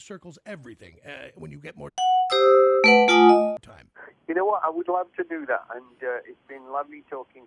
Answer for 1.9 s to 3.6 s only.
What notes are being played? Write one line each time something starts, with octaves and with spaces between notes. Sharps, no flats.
F#5
G4 C5 D#6 E6
A3 B4 F#5
A3 F4 F#5 G#5 D#6
D#5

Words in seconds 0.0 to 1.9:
circles, everything. Uh, when you get more